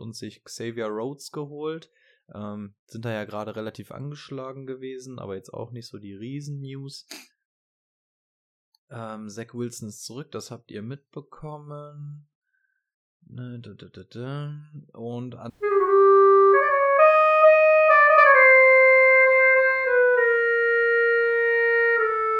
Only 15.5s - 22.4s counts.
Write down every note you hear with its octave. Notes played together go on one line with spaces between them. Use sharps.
G#4
G4
F#4
G4
C#5
D5
C#5
D#5
D#5
D5
D#5
D5
C#5
C5
C5
C5
B4
A#4
A4